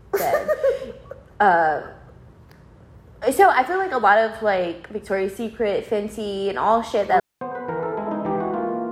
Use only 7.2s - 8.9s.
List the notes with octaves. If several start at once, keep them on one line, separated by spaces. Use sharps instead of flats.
B3 C5
B4
E3 A#4
A4
G#3 E4
D#4
E3 G4
F#4
A#3 F4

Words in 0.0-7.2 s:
Funny. dead. uh, so I feel like a lot of like Victoria's Secret, Fenty, and all shit that